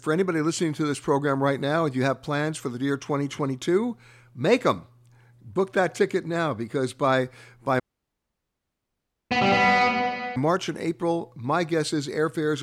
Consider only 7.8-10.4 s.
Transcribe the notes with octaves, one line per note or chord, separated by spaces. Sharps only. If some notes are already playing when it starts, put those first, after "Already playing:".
B3
G3
B3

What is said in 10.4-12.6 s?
March and April, my guess is airfares